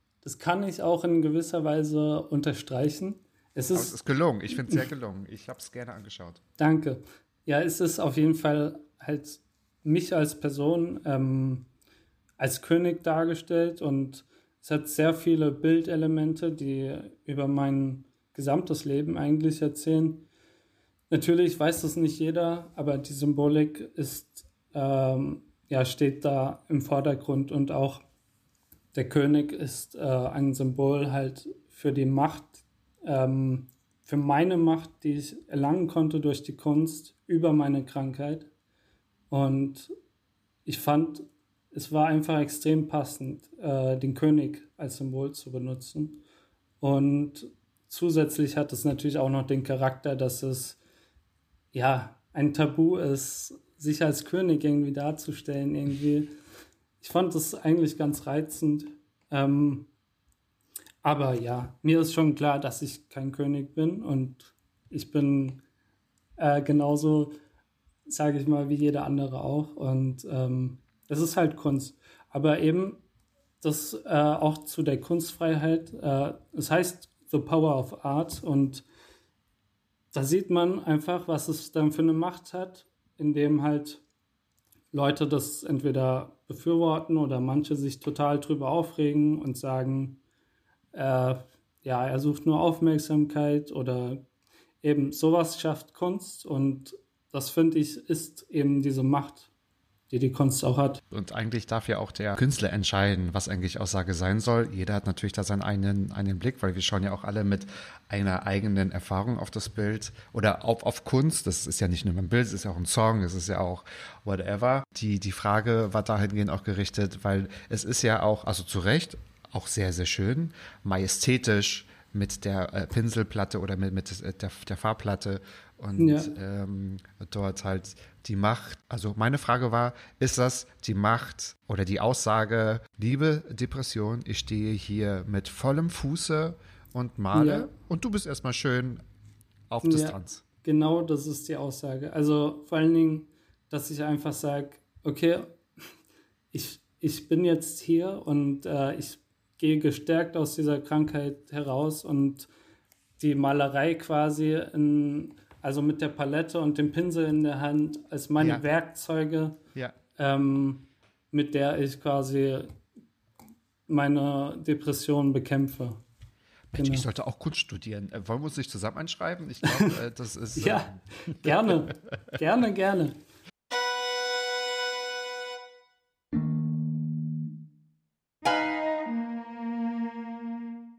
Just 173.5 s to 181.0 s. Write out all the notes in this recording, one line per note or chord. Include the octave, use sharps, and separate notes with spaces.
B4 F#5
D#3 A3 A#3 D4
D#4 B4 F5 G#5
A#3